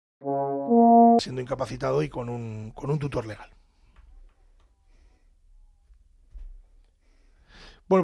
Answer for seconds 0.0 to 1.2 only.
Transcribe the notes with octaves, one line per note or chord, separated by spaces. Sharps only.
C#3
A#3